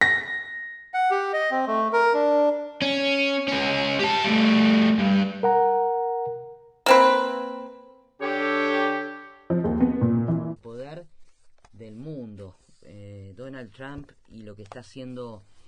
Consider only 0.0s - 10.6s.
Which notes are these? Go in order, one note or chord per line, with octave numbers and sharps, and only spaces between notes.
A#6
F#5
G4
D#5
C4
A3
A#4
D4
C#4
C#2 C#4
G4 A5
G3 A3
G2
A#4 F#5 A#5
A#3 C4 B4
D3 G4 A4 C#5
F3
D#2
B3
A#2
E3